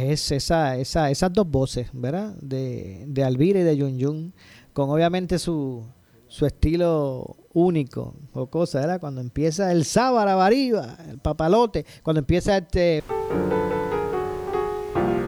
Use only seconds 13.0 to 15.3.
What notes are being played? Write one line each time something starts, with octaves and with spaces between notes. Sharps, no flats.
G4 A4
F#2 D3 F3 G#4 A#4
A4 B4
A4 B4
G#4 A#4
F#4 G#4
G4
F#4 G#4
C2 A#2 F3 F4 G4
F4